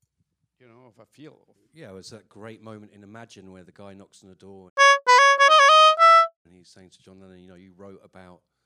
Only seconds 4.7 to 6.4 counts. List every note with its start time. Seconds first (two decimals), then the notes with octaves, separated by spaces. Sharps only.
4.79 C#5
5.08 B4
5.19 C#5
5.39 C#5
5.49 D#5
5.59 C#5
5.69 D#5
6.00 E5